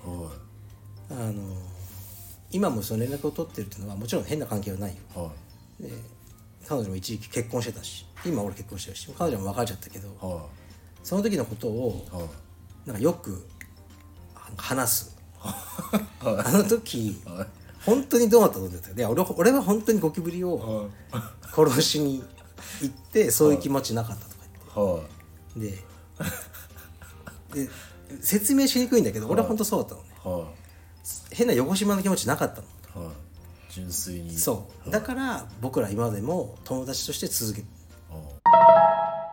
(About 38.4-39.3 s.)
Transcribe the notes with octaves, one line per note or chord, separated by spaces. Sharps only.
A#5
E5
A#5
E5
G#5